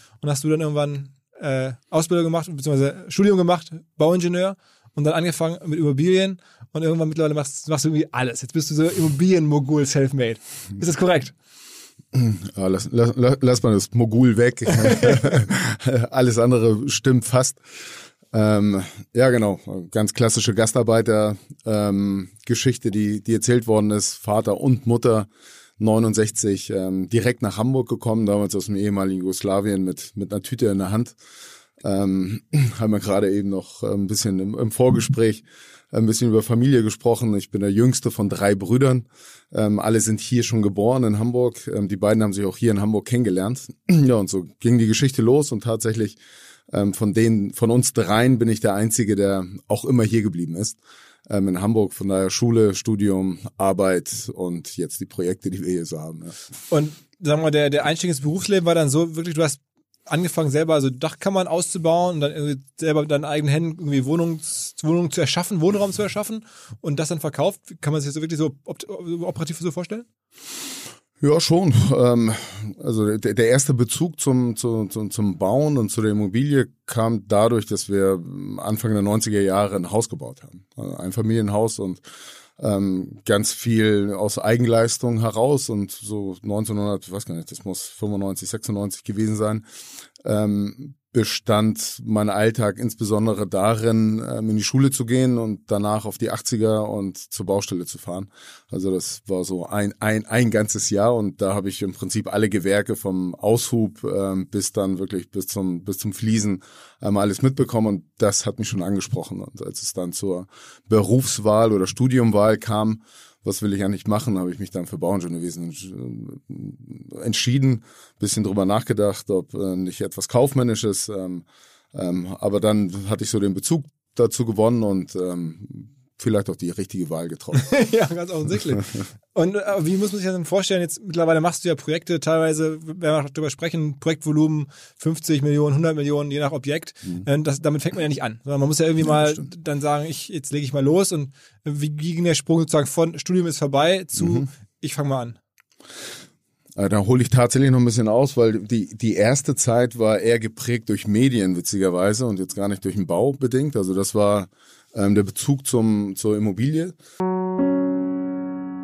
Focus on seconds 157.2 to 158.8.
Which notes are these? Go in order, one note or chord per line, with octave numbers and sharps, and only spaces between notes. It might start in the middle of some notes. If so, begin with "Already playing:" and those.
Already playing: F#3
C#4